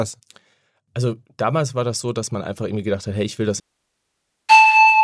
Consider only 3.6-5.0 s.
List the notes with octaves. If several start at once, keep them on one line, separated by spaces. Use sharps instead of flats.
A5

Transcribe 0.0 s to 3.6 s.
das? Also damals war das so, dass man einfach irgendwie gedacht hat, hey, ich will das